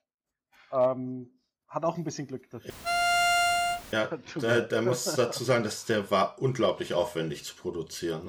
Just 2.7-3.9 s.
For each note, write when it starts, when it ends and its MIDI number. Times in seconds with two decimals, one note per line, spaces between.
2.86 3.74 77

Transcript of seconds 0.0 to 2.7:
ähm, hat auch ein bisschen Glück dafür.